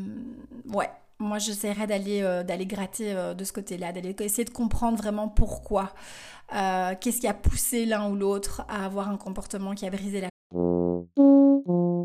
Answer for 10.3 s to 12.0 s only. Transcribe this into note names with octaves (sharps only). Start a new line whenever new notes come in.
F2
C#4
F3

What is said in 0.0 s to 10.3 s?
ouais, moi j'essaierai d'aller euh, d'aller gratter euh, de ce côté-là, d'aller essayer de comprendre vraiment pourquoi. Qu'est-ce qui a poussé l'un ou l'autre à avoir un comportement qui a brisé la